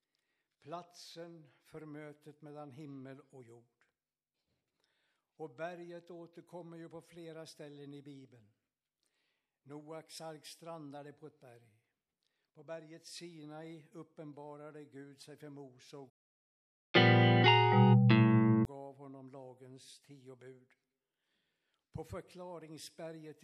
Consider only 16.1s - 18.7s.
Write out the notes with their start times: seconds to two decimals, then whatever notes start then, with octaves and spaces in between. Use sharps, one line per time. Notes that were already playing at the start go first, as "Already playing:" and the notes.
16.95 A#2 F3 G3 B3
17.44 F#4 G#4 A#5
17.72 B2 G3
18.10 A2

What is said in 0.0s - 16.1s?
platsen för mötet mellan himmel och jord. Och berget återkommer ju på flera ställen i Bibeln. Noaks ark strandade på ett berg. På berget Sinai uppenbarade Gud sig för Mose och